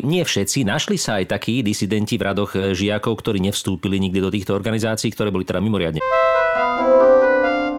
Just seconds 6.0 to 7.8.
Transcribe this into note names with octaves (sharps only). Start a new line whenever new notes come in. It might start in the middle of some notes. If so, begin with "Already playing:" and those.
Already playing: C5
E5
B4
B2 B3 F5
C3 C4 E4
C4
D3 D4 G4
B4
F5